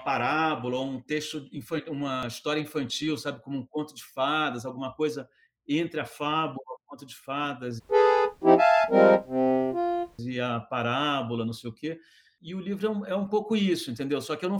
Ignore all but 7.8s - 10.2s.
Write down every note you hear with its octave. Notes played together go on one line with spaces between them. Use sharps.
G#4 A4 B4
F3 C4 D#4 E4 G4
E5 F5 G#5 A5
F3 G3 G#3 C4 A#4
C3
F4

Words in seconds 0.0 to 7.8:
parábola, um texto, uma história infantil, sabe, como um conto de fadas, alguma coisa entre a fábula, o conto de fadas